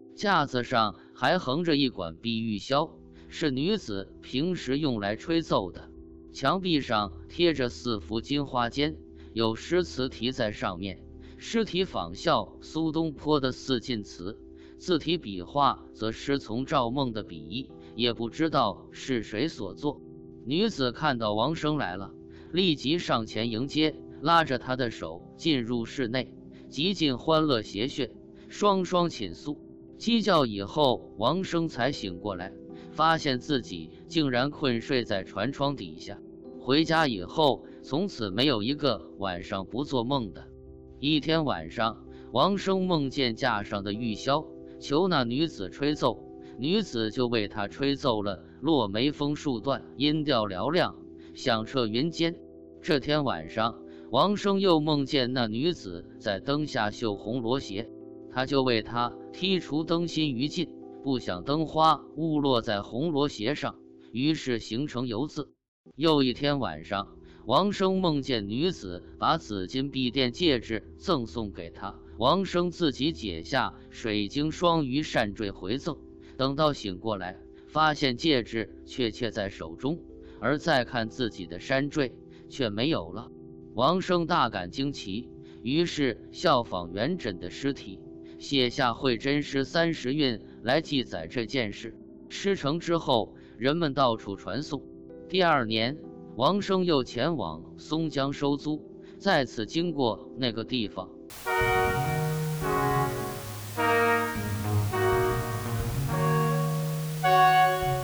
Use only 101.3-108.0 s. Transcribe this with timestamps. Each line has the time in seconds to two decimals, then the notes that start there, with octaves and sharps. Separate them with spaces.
101.46 F#4 A#4 D#5 F#5
101.61 A#2
101.75 F#2
101.84 A#2
101.89 C#3
102.04 D#3
102.61 D#3 G#3 C#4 F#4
102.76 C#3
102.90 C#3
103.06 A#2
103.20 G#2
103.77 A#3 D#4 A#4
104.35 G#2
104.50 F#2
104.64 G#2
104.78 D#3
104.92 A#3 D#4 F#4
105.12 A#2
105.31 A#2
105.51 G#2
105.66 A#2
105.79 A#2
105.94 C#3
106.08 D#3 A#3 F#4 C#5
107.24 F#4 C#5 F#5
107.82 C#3